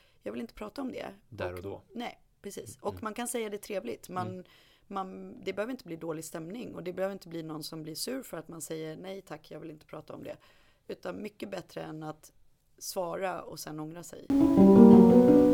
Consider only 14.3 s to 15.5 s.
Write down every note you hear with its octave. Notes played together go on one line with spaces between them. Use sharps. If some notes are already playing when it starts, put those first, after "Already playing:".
Already playing: C#4
E4
G3
A#3
F#3
B3
D4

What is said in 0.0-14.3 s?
jag vill inte prata om det. Där och då. Nej, precis. Och man kan säga det trevligt. Man, man, det behöver inte bli dålig stämning och det behöver inte bli någon som blir sur för att man säger nej tack, jag vill inte prata om det. Utan mycket bättre än att svara och sen ångra sig.